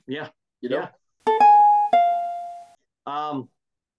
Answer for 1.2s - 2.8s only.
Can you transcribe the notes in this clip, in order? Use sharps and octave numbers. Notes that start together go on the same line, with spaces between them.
A4
G#5
F5